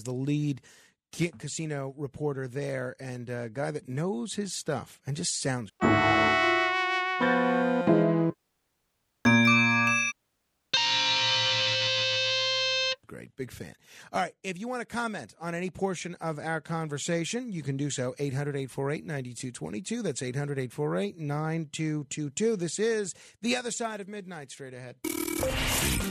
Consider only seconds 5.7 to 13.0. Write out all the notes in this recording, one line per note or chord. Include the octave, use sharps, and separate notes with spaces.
G#1 D2 A2 F#4 E5
F4
F3 B3 B5 G6 A6
E3 G#3 D#4 E4
A#2 G#6 D7
D6 D7
E7
C5 A#5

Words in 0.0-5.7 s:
the lead casino reporter there and a guy that knows his stuff and just sounds